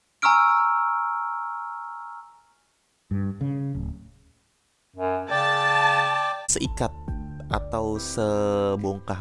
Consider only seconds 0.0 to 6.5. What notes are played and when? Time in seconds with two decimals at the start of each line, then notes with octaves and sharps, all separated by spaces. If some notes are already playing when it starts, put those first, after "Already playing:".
0.22 G#5 A#5 C#6 E6 F6 D7
3.11 G2
3.41 C#3
3.74 D1
4.96 F#2
5.31 C#3 D5 G5 A5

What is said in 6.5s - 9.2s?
seikat atau sebongkah